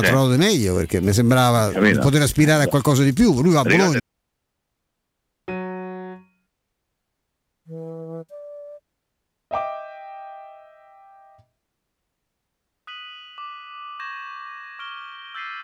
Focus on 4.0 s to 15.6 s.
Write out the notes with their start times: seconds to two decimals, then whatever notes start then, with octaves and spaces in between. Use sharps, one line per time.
5.48 F#3 D#7
7.67 E3
8.30 D5
9.51 D#5 E5 G5 D6
12.87 D#6 F#6 B6 D#7 F#7
13.38 D6
14.00 C#6 D#6 G6 G#6 A#6 E7
14.79 C#6 F6 D7 E7 G7
15.34 E6 G6 A6 B6 C7 D#7